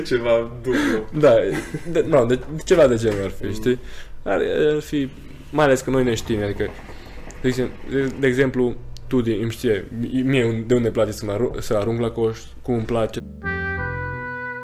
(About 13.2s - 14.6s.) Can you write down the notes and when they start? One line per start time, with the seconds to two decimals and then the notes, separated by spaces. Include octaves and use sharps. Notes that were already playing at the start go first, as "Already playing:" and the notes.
Already playing: D2 G3
13.44 F2 G4
13.79 F1 B4
14.13 B2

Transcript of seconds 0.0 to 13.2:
Ceva dublu. Da, de, no, de, ceva de genul ar fi, știi? Ar, ar fi, mai ales că noi ne știm, adică, de exemplu, de, de exemplu tu din, îmi știe, mie de unde îmi place să, mă arunc, să arunc la coș, cum îmi place